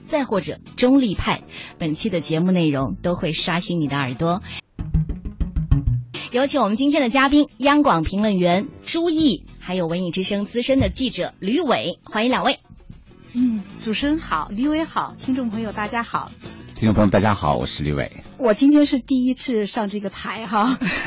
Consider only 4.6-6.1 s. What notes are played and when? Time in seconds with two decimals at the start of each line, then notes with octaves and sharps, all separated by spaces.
4.79 D#3
4.94 D#3
5.09 F#3
5.25 G#3
5.41 F#3
5.56 D#3
5.71 C#3
5.87 B2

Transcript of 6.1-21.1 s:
有请我们今天的嘉宾，央广评论员朱毅，还有文艺之声资深的记者吕伟，欢迎两位。嗯，主持人好，吕伟好，听众朋友大家好。听众朋友大家好，我是吕伟。我今天是第一次上这个台哈，